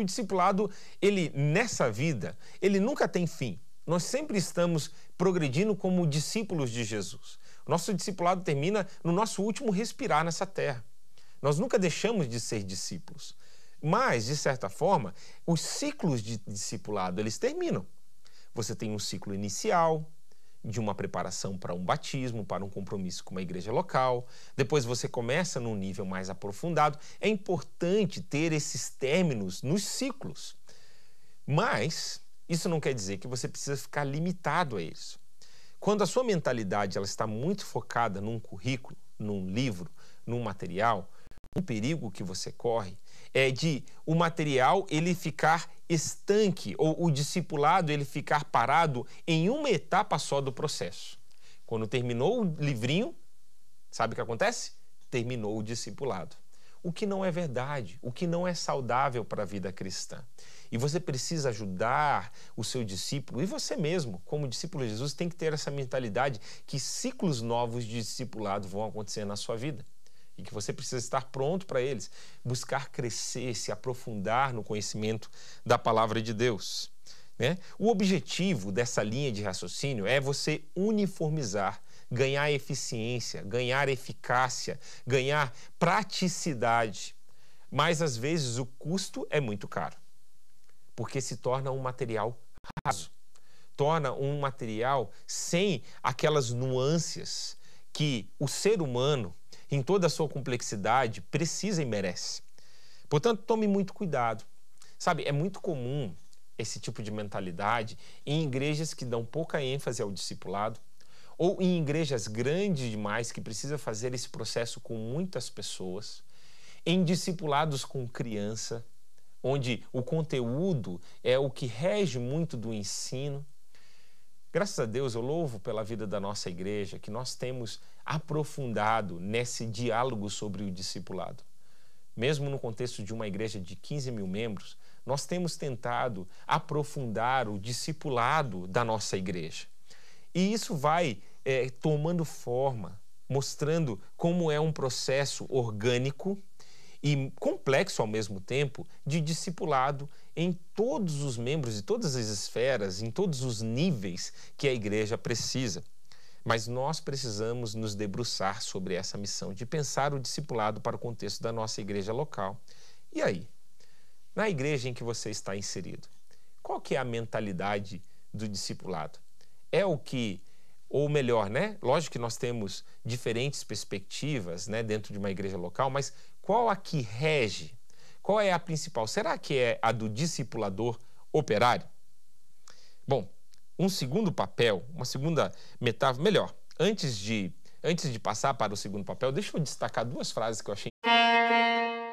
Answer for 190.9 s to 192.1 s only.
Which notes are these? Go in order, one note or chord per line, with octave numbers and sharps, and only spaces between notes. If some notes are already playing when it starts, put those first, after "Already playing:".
A#3
A#3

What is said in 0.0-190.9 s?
o discipulado, ele nessa vida, ele nunca tem fim. Nós sempre estamos progredindo como discípulos de Jesus. Nosso discipulado termina no nosso último respirar nessa terra. Nós nunca deixamos de ser discípulos. Mas, de certa forma, os ciclos de discipulado, eles terminam. Você tem um ciclo inicial, de uma preparação para um batismo, para um compromisso com uma igreja local. Depois você começa num nível mais aprofundado. É importante ter esses términos nos ciclos. Mas isso não quer dizer que você precisa ficar limitado a isso. Quando a sua mentalidade ela está muito focada num currículo, num livro, num material, um perigo que você corre é de o material ele ficar estanque ou o discipulado ele ficar parado em uma etapa só do processo. Quando terminou o livrinho, sabe o que acontece? Terminou o discipulado o que não é verdade, o que não é saudável para a vida cristã. E você precisa ajudar o seu discípulo e você mesmo, como discípulo de Jesus, tem que ter essa mentalidade que ciclos novos de discipulado vão acontecer na sua vida e que você precisa estar pronto para eles, buscar crescer, se aprofundar no conhecimento da palavra de Deus. Né? O objetivo dessa linha de raciocínio é você uniformizar ganhar eficiência, ganhar eficácia, ganhar praticidade. Mas às vezes o custo é muito caro, porque se torna um material raso. torna um material sem aquelas nuances que o ser humano, em toda a sua complexidade, precisa e merece. Portanto, tome muito cuidado. Sabe, é muito comum esse tipo de mentalidade em igrejas que dão pouca ênfase ao discipulado ou em igrejas grandes demais que precisa fazer esse processo com muitas pessoas, em discipulados com criança, onde o conteúdo é o que rege muito do ensino. Graças a Deus, eu louvo pela vida da nossa igreja, que nós temos aprofundado nesse diálogo sobre o discipulado. Mesmo no contexto de uma igreja de 15 mil membros, nós temos tentado aprofundar o discipulado da nossa igreja. E isso vai é, tomando forma, mostrando como é um processo orgânico e complexo ao mesmo tempo de discipulado em todos os membros, de todas as esferas, em todos os níveis que a igreja precisa. Mas nós precisamos nos debruçar sobre essa missão de pensar o discipulado para o contexto da nossa igreja local. E aí? Na igreja em que você está inserido, qual que é a mentalidade do discipulado? É o que ou melhor, né? Lógico que nós temos diferentes perspectivas, né, dentro de uma igreja local, mas qual a que rege? Qual é a principal? Será que é a do discipulador operário? Bom, um segundo papel, uma segunda metáfora, melhor, antes de Antes de passar para o segundo papel, deixa eu destacar duas frases que eu achei